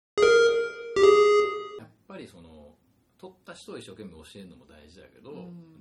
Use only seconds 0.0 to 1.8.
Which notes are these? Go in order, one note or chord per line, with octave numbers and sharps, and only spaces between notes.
G#4
A#4
G4
G#4